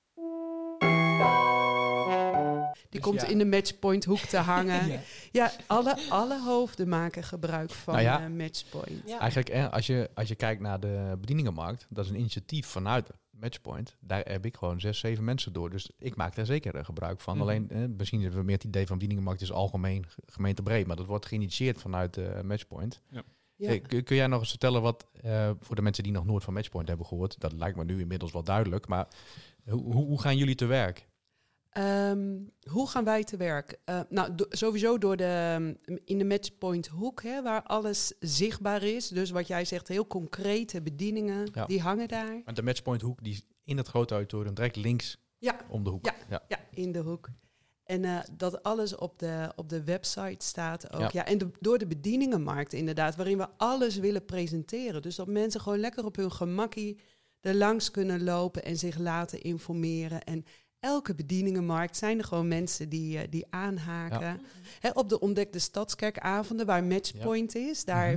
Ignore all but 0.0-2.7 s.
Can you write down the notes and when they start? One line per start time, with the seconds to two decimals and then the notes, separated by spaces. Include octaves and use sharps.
0.18 E4
0.82 E3 E4 G4 C#6 C7
1.20 B2 C5 F#5 B5
2.06 F#3
2.34 D3 F#5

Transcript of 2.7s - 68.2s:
Dus komt ja. in de matchpoint hoek te hangen. Ja. ja. alle, alle hoofden maken gebruik van Nou ja. eh, matchpoint. Ja. Eigenlijk, eh, als, je, als je kijkt naar de bedieningenmarkt, dat is een initiatief vanuit Matchpoint. Daar heb ik gewoon zes, zeven mensen door. Dus ik maak daar zeker gebruik van. Mhm. Alleen, eh, misschien hebben we meer het idee van bedieningenmarkt is algemeen ge- gemeentebreed. Maar dat wordt geïnitieerd vanuit eh, Matchpoint. Ja. Eh, kun, kun jij nog eens vertellen wat, eh, voor de mensen die nog nooit van Matchpoint hebben gehoord, dat lijkt me nu inmiddels wel duidelijk. Maar hoe, hoe gaan jullie te werk? Ehm, hoe gaan wij te werk? Eh, nou, do- sowieso door de, in de matchpoint hoek, hè, waar alles zichtbaar is. Dus wat jij zegt, heel concrete bedieningen, Ja. die hangen daar. Want de Matchpoint hoek die is in het grote auditorium direct links Ja, om de hoek. Ja. ja. ja in de hoek. En eh, dat alles op de, op de website staat ook. Ja. Ja. en de- door de bedieningenmarkt inderdaad, waarin we alles willen presenteren. Dus dat mensen gewoon lekker op hun gemakkie er langs kunnen lopen en zich laten informeren. En elke bedieningenmarkt zijn er gewoon mensen die, eh, die aanhaken. Ja. Op de ontdekte stadskerkavonden, waar Matchpoint is, daar Mhm.